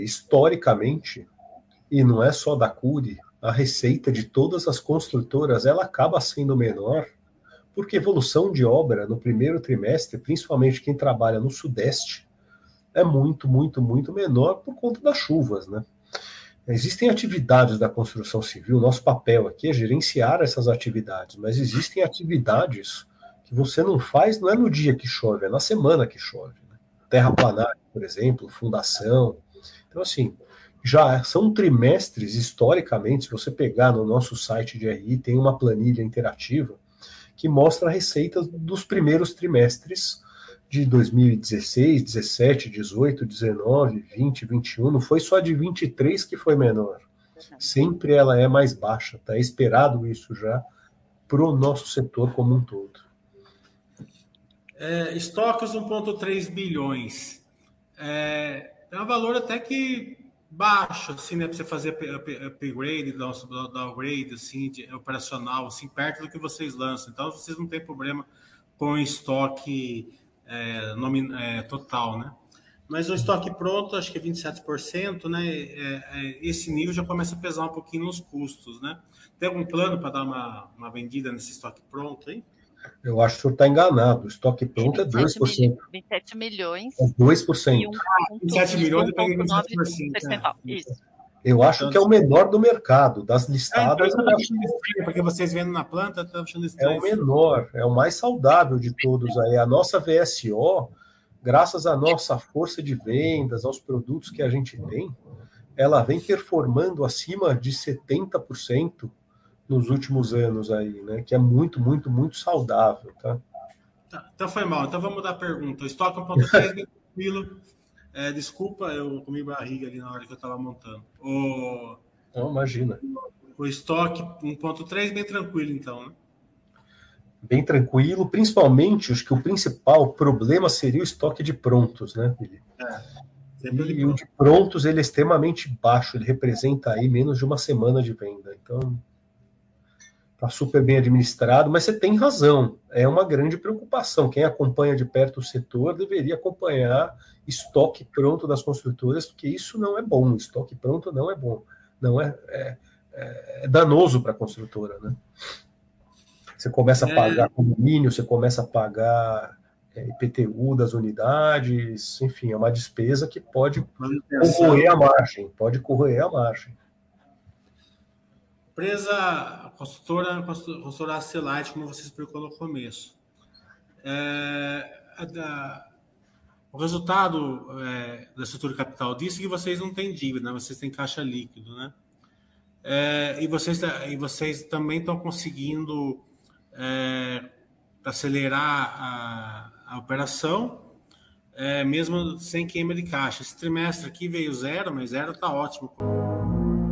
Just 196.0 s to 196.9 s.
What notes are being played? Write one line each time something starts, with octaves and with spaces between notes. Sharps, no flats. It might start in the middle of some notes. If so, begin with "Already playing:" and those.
Already playing: G#2 D#3 G#3 B3
A#1 A#2 F3